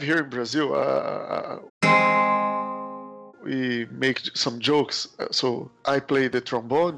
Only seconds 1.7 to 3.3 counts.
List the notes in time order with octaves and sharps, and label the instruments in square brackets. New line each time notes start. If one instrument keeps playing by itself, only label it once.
[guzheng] G#3 C4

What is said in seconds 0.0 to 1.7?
here in Brazil, uh, uh,